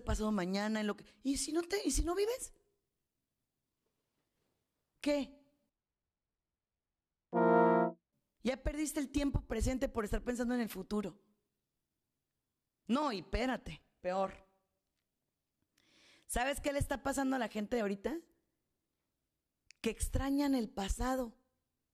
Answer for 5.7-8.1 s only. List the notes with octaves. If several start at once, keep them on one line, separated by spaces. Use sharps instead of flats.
F3 A#3 E4 A#4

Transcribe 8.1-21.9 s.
Ya perdiste el tiempo presente por estar pensando en el futuro. No, y espérate, peor. ¿Sabes qué le está pasando a la gente de ahorita? Que extrañan el pasado.